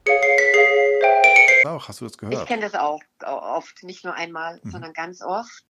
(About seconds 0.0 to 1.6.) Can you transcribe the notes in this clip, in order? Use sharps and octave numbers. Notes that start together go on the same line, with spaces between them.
G#4 C#5 F5 C#7
C7
B6
G#4 C#5 F5 C7
C5 E5 G5
D7
C#7
C5 C7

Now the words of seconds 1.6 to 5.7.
auch? Hast du das gehört? Ich kenne das auch oft, nicht nur einmal, mhm. sondern ganz oft,